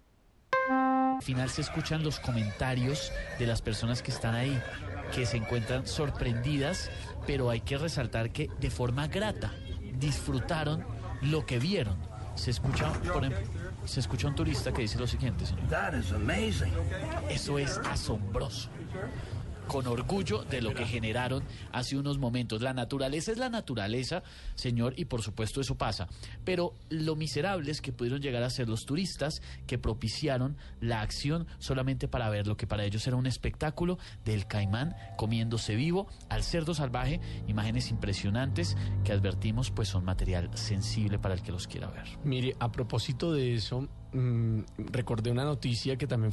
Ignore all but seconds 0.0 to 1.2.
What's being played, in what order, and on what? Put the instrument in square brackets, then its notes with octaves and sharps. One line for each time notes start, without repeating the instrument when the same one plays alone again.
[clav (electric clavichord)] C5
[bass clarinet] C4